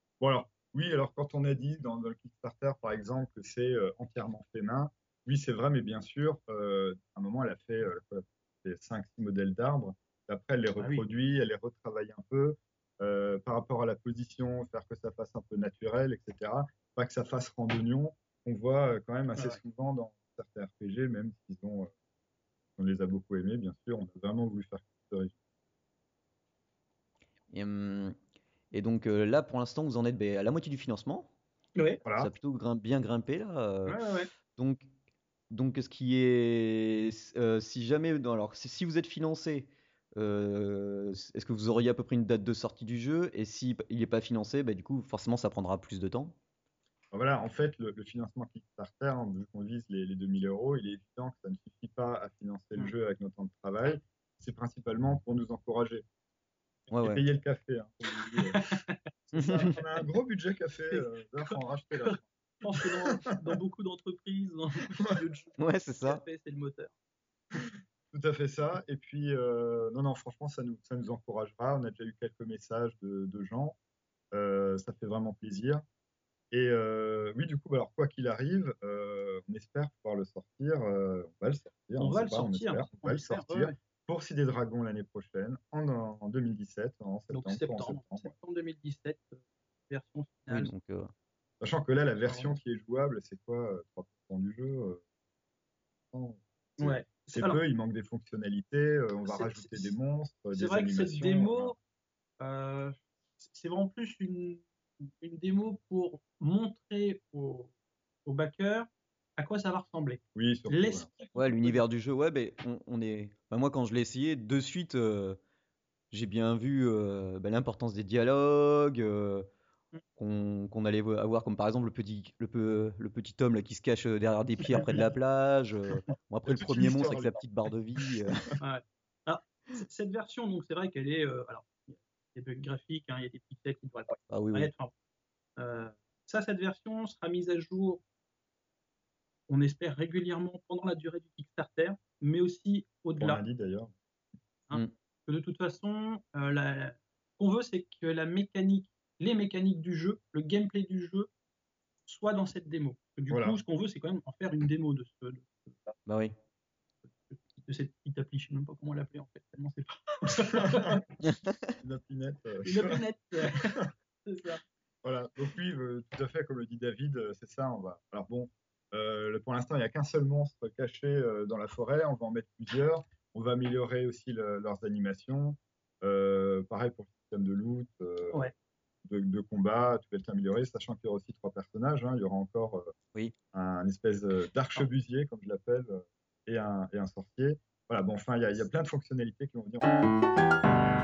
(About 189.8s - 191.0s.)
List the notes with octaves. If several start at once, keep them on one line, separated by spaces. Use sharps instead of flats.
D3 C#4 D#5 G5
A2
F#4 A5
E2 G4 G5 G#6
F6
D2 G2 B2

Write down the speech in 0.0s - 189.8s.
Bon alors, oui, alors quand on a dit dans, dans le Kickstarter par exemple que c'est entièrement fait main, oui c'est vrai, mais bien sûr, à un moment elle a fait, fait 5-6 modèles d'arbres. Après elle les Ah reproduit, elle les retravaille un peu par rapport à la position, faire que ça fasse un peu naturel, etc. Pas que ça fasse randonnion. On voit quand même assez Ouais, ouais. souvent dans certains RPG, même s'ils ont, on les a beaucoup aimés, bien sûr, on a vraiment voulu faire quelque chose d'original. Et, hum, et donc euh, là, pour l'instant, vous en êtes ben, à la moitié du financement. Voilà. Ça a plutôt grim- bien grimpé là. euh. ouais, ouais. Donc, donc ce qui est, euh, si jamais, non, alors si, si vous êtes financé, euh, est-ce que vous auriez à peu près une date de sortie du jeu? Et si il n'est pas financé, bah, du coup, forcément, ça prendra plus de temps. Voilà, en fait, le, le financement Kickstarter, hein, vu qu'on vise les, les 2000 euros, il est évident que ça ne suffit pas à financer le Mm. jeu avec notre temps de travail. C'est principalement pour nous encourager. Ouais, et ouais. payer le café. Hein, euh. Ça, on a un gros budget café. Euh, faut en racheter là. Je pense que dans, dans beaucoup d'entreprises, dans beaucoup de studios de jeux, Ouais, c'est le ça. café, c'est le moteur. Tout à fait ça. Et puis, euh, non, non, franchement, ça nous, ça nous encouragera. On a déjà eu quelques messages de, de gens. Euh, ça fait vraiment plaisir. Et euh, oui, du coup, alors quoi qu'il arrive, euh, on espère pouvoir le sortir. euh, on va le sortir. On va le pas, sortir. On espère, on On va le sortir ouais, pour Cité Dragon l'année prochaine, en, en 2017, en septembre. Donc septembre, septembre. septembre 2017, euh, version Oui, finale. donc, euh, Sachant que là, la version qui est jouable, c'est quoi euh, 3% du jeu euh, c'est- Ouais. Peu, il manque des fonctionnalités, euh, on va rajouter des monstres, C'est vrai que cette démo, euh, c'est vraiment plus une, une démo pour montrer aux, aux backers à quoi ça va ressembler. Oui, surtout. Ouais, l'univers du jeu, ouais, ben, on, on est. ben, moi, quand je l'ai essayé, de suite, euh, j'ai bien vu euh, ben, l'importance des dialogues, euh, Mm. qu'on qu'on allait vo- avoir, comme par exemple le petit, le, peu- le petit homme là, qui se cache derrière des pierres près de la plage. euh. Bon, après, le premier monstre avec sa petite barre de vie. euh. Ouais. Alors, c- cette version, donc c'est vrai qu'elle est. euh, alors, des bugs graphiques, hein, il y a des pixels qui pas Ah oui, oui. enfin, euh, ça, cette version sera mise à jour, on espère régulièrement pendant la durée du Kickstarter, mais aussi au-delà. lundi d'ailleurs. que de toute façon, euh, la- ce qu'on veut, c'est que la mécanique, les mécaniques du jeu, le gameplay du jeu, soit dans cette démo. Du Voilà. coup, ce qu'on veut, c'est quand même en faire une démo de, ce, de, Bah oui. De cette petite appli. Je sais même pas comment l'appeler en fait, tellement c'est pas Une appinette, euh, une appli c'est ça. Voilà, donc oui, euh, tout à fait, comme le dit David, euh, c'est ça. On va. Alors bon, euh, pour l'instant, il n'y a qu'un seul monstre caché euh, dans la forêt. On va en mettre plusieurs. On va améliorer aussi le- leurs animations. Euh, pareil pour le système de loot, euh, Ouais. de, de combat, tout va être amélioré, sachant qu'il y aura aussi trois personnages. hein. Il y aura encore euh, Oui. un espèce euh, d'archebusier, comme je l'appelle, euh, et, un, et un sorcier. Voilà, bon, enfin, il y a, il y a plein de fonctionnalités qui vont venir